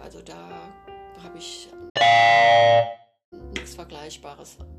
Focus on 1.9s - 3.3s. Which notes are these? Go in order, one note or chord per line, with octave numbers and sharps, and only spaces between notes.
D5 F5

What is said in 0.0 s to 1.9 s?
Also da habe ich